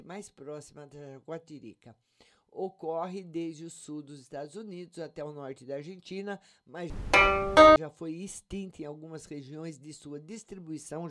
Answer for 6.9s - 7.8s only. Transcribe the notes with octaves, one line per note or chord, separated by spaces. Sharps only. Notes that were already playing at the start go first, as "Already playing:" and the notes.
G3
D#4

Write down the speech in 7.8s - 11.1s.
já foi extinta em algumas regiões de sua distribuição